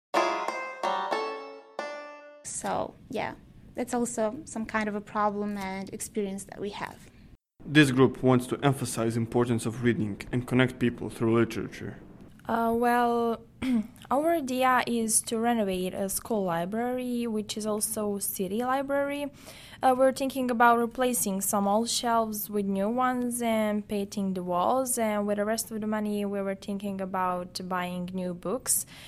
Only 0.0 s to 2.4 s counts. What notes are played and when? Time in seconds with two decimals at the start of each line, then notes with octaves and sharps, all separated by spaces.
0.14 F#3 G#3 E4 F4 G#4
0.48 C5
0.83 F#3 G3
1.11 C#4 A4
1.79 D4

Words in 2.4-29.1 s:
So yeah, that's also some kind of a problem and experience that we have. This group wants to emphasize importance of reading and connect people through literature. Uh, well, our idea is to renovate a school library, which is also city library. Uh, we're thinking about replacing some old shelves with new ones and painting the walls. And with the rest of the money, we were thinking about buying new books,